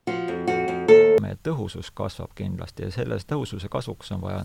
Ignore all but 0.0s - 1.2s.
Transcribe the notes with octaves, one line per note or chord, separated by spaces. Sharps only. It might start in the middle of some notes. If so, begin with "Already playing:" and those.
F3 F#4
F2
F2 F#4
F2
D#2 A4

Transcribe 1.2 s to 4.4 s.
meie tõhusus kasvab kindlasti ja selles tõhususe kasvuks on vaja